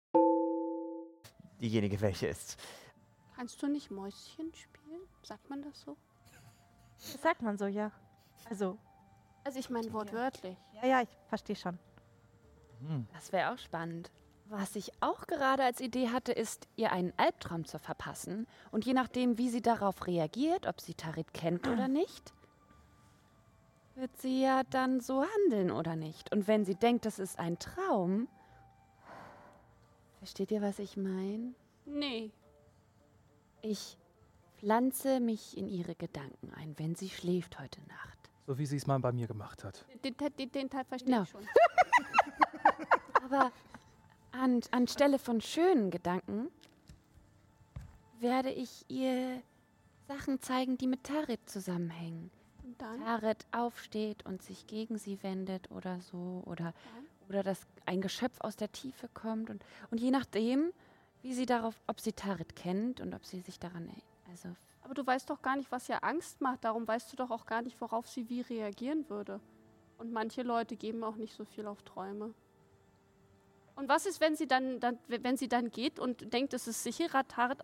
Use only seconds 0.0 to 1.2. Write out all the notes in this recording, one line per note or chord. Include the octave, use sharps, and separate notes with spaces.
E4 B4 C5 A5